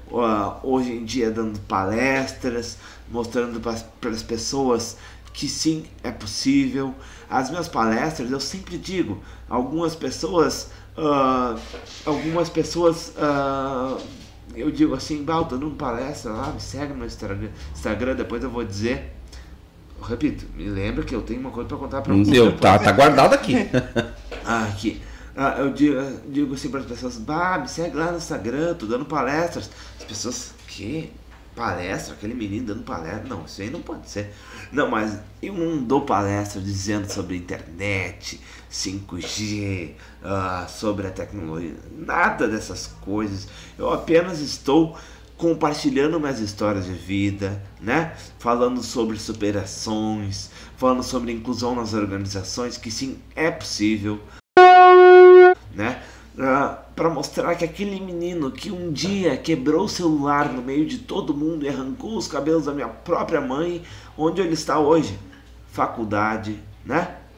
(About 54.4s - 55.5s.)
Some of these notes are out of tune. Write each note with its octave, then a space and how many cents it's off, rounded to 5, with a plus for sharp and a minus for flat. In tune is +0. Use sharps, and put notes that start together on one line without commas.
F#4 -30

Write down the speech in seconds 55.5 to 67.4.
né? Para mostrar que aquele menino que um dia quebrou o celular no meio de todo mundo e arrancou os cabelos da minha própria mãe, onde ele está hoje? Faculdade, né?